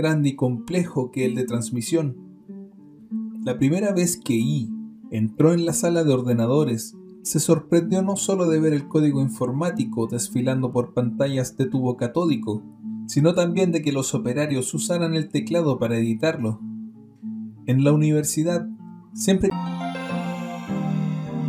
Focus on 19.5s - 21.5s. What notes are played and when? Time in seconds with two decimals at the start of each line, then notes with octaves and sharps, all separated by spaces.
19.51 F3 C4 A#5
19.66 G5
19.81 F5
19.95 C5
20.09 F3 A#3 C5
20.68 D#3 G3 C4
21.26 D#3 G3 A#3